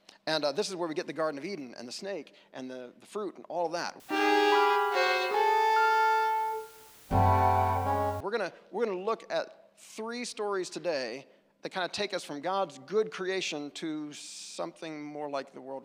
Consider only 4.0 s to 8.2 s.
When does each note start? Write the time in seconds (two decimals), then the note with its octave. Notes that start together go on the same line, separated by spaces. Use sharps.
4.10 D#4 G4 G#4
4.52 B5 D6 F6
4.92 F#4 C5
5.31 G#4 A4 G#5
5.76 F6
7.11 F#2 C3 G3 A3 C4 F#5 G5 B5
7.85 G#3 C#4